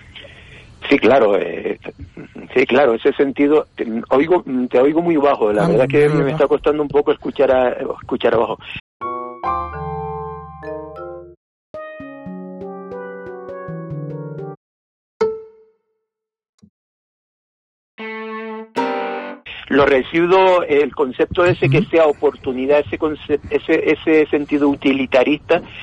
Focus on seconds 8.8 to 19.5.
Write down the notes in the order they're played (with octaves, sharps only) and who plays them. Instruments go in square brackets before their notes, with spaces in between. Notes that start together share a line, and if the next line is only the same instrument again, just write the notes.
[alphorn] B2 [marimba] F4 [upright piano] C#6
[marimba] D#2 [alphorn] F3 [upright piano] G5 C6 D6
[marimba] D3 E3 [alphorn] A4
[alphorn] D#4 [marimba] A4 A#4 D#5
[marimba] F4 E6 [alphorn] C5
[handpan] D#5
C#4
F#3
G4
B4
F#4
C#5
E3
D3
A#4
G4
[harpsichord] A4
[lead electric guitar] A3
[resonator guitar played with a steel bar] G3 C4 A#4 [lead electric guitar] B3 D4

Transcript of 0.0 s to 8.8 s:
Sí, claro, eh, sí, claro, ese sentido, te oigo, te oigo muy bajo, la Ah, verdad que me está costando un poco escuchar a, escuchar abajo.